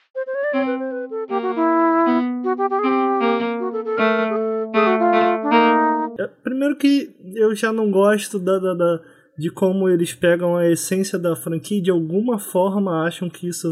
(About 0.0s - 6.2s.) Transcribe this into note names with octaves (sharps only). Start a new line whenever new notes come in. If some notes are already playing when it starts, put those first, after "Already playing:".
C5
C5
C#5
D5
C4 C#5
B4
C5
B4
A4
A#3 G4
F#4
E4
B3
F#4
G4
G4
G#4
C4 G4
A#3
F#4
A4
A4
A3 A#4
G#4
A4
A3 G#4
F#4
F4
A3
D4
A#3 D#4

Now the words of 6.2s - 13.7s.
É, primeiro que eu já não gosto da, da, da, de como eles pegam a essência da franquia e de alguma forma acham que isso